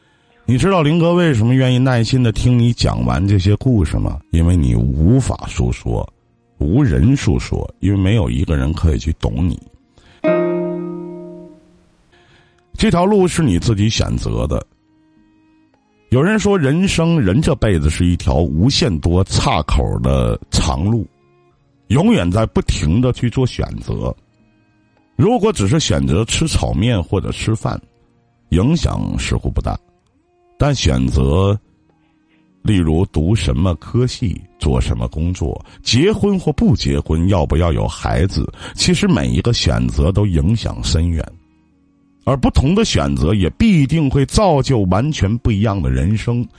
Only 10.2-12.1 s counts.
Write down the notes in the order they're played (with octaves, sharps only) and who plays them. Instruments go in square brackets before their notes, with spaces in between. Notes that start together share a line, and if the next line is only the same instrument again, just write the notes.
[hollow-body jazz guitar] F3 D#4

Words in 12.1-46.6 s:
这条路是你自己选择的。有人说，人生人这辈子是一条无限多岔口的长路，永远在不停的去做选择。如果只是选择吃炒面或者吃饭，影响似乎不大；但选择，例如读什么科系、做什么工作、结婚或不结婚、要不要有孩子，其实每一个选择都影响深远。而不同的选择也必定会造就完全不一样的人生。